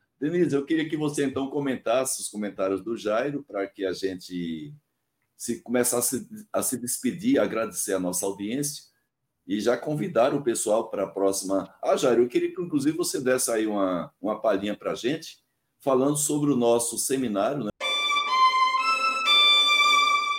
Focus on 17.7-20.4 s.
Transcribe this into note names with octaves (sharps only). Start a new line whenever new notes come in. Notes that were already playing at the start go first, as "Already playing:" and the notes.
D6
C6
E6
D6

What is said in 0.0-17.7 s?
Denise, eu queria que você então comentasse os comentários do Jairo para que a gente se começasse a se despedir, agradecer a nossa audiência e já convidar o pessoal para a próxima. Ah, Jairo, eu queria que inclusive você desse aí uma, uma palhinha para a gente falando sobre o nosso seminário, né?